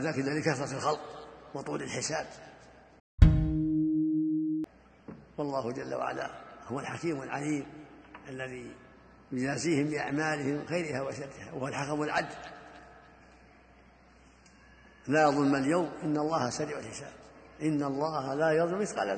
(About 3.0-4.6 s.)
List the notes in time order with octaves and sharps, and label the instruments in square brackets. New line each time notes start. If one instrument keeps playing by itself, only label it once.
[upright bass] D#3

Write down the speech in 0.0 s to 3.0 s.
ذاك إلا لكثرة الخلق وطول الحساب.